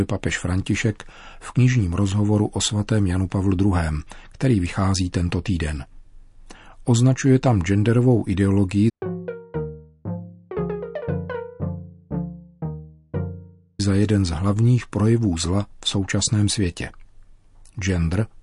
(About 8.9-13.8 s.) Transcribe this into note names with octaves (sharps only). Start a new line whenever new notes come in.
G#2 F3 F#4
A#4
D#2 D#3 A#4
G#2 F3
F#4
D2 D3 F3 G#4
G#4
A#4
D5
A#4
F#2 D3 F3 B4
B4
A#4
F#2 D3 F3
D2 D3 F3
D#2 D#3
F#2 D3 F3 A#4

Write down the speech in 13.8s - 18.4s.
za jeden z hlavních projevů zla v současném světě. Gender,